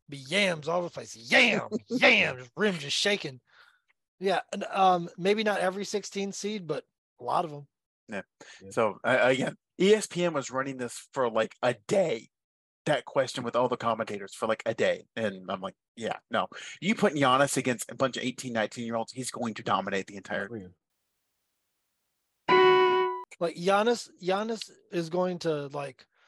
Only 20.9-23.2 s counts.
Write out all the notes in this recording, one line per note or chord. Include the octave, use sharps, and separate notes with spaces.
F#4 B5